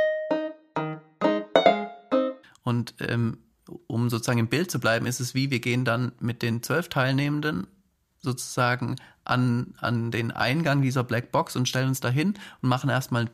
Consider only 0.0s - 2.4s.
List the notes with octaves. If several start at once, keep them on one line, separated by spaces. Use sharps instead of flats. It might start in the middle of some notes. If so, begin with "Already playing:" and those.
Already playing: D#5
D#4
D#3
G#3 D#4
F#5
G#3 F5
C4 D#4